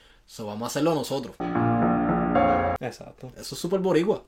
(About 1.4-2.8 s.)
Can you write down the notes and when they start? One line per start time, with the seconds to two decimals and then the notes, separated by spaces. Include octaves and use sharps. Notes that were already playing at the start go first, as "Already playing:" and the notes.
Already playing: A#1
1.55 A#2
1.82 A#1
2.09 A#1
2.35 F2 C#5 F5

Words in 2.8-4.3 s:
Exacto. Eso es súper boricua.